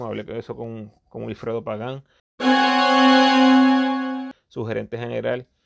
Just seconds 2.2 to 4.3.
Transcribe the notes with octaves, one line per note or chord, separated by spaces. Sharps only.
C4 C5 C#5 F#5 G#5